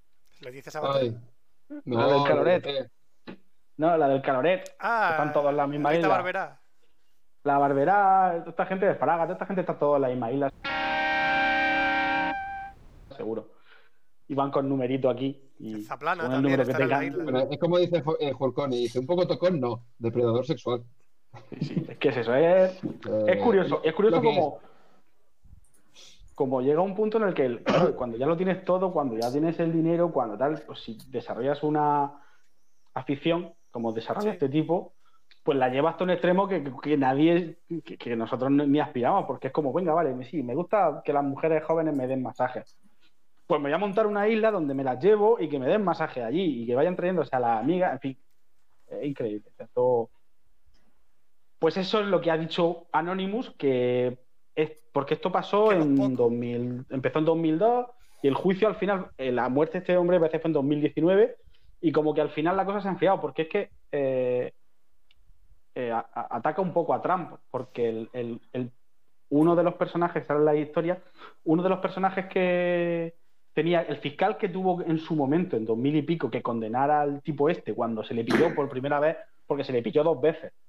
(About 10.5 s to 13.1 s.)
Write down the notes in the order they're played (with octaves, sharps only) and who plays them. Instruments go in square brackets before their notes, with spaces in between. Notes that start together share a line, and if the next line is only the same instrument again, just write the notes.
[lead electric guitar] C#4 D#4 [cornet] G5